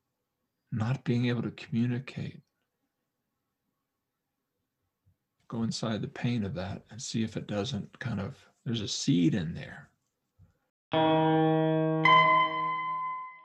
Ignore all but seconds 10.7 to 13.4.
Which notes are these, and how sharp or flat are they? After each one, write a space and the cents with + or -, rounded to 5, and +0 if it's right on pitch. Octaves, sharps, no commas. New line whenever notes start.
D#3 +35
C6 -40